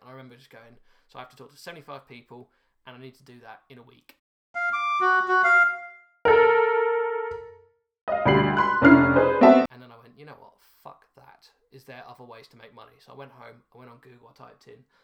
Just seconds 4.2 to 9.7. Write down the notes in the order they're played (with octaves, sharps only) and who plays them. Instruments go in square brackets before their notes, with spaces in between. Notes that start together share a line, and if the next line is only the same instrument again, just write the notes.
[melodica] F5
D6
F#4
F#4
F5
[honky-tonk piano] A4 A#4
D#5 F5
D2 G3 B5 C7 F#7
B5 C6 F#6
F1 C#4 D4 E4 F6 C7
D#4 G#4 B4 C5
B3 C4 F#4 A4 E5 A5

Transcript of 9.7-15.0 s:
And then I went, you know what? Fuck that. Is there other ways to make money? So I went home, I went on Google, I typed in